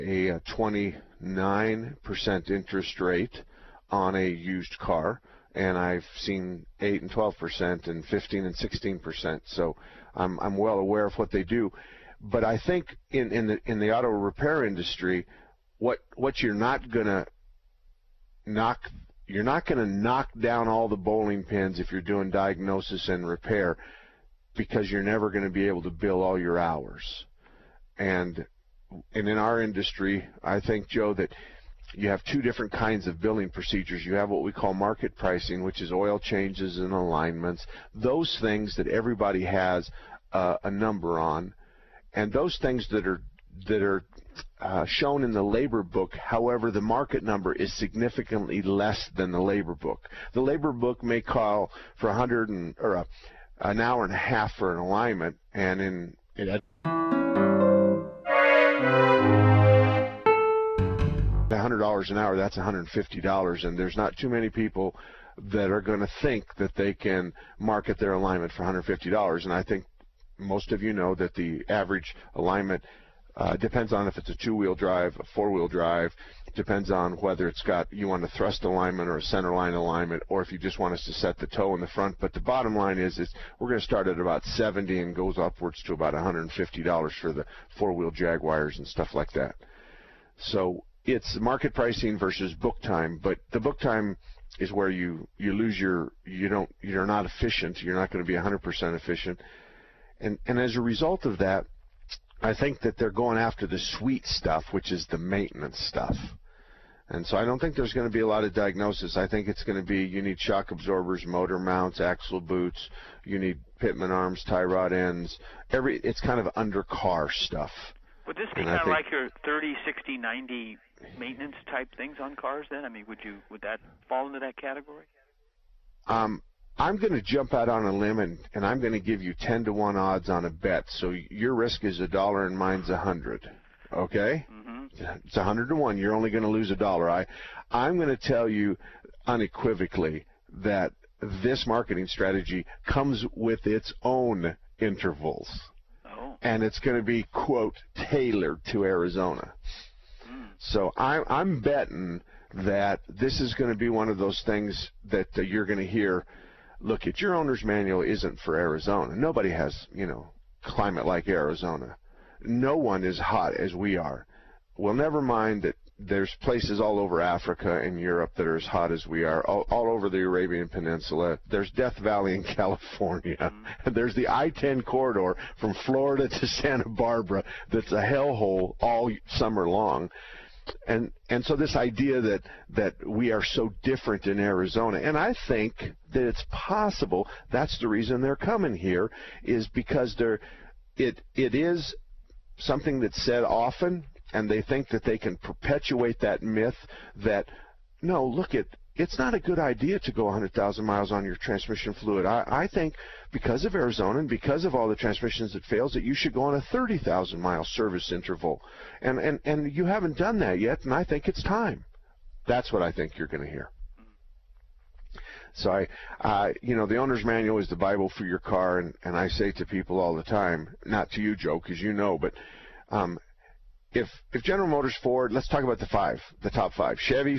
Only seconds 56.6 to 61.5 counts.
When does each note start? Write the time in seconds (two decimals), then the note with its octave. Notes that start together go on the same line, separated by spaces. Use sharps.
56.85 E3
57.11 C#4
57.35 G2
57.60 C5
58.24 D4 B4 C#5 D#5 F5
58.78 C3 C4 B4
59.16 G#2 C4
60.26 A4
60.78 F#2
60.99 F2 D3
61.18 G1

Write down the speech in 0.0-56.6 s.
a 29% interest rate on a used car, and I've seen 8 and 12% and 15 and 16%. So I'm I'm well aware of what they do. But I think in, in the in the auto repair industry, what what you're not gonna knock you're not going to knock down all the bowling pins if you're doing diagnosis and repair because you're never going to be able to bill all your hours. And and in our industry, I think Joe that you have two different kinds of billing procedures. You have what we call market pricing, which is oil changes and alignments, those things that everybody has uh, a number on and those things that are that are uh, shown in the labor book. However, the market number is significantly less than the labor book. The labor book may call for a hundred and or a, an hour and a half for an alignment, and in at